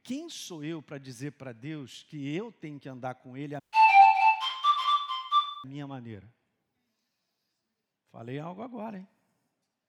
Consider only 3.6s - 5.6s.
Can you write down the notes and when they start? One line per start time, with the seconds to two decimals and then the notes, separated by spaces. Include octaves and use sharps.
3.73 A5
3.87 G5
4.00 A5
4.14 G5
4.19 A5
4.41 C6
4.63 D6
4.77 C6
4.86 D6
5.08 C6
5.31 D6